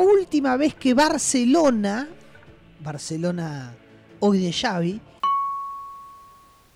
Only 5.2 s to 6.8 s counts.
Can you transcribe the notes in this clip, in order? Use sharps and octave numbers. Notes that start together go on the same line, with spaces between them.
C#6